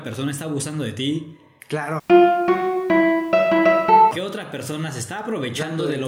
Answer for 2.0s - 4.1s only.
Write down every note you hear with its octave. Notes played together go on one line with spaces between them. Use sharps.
F4
F#4
E4
E5
E4
E5
A4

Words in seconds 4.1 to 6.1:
que otra persona se está aprovechando de de lo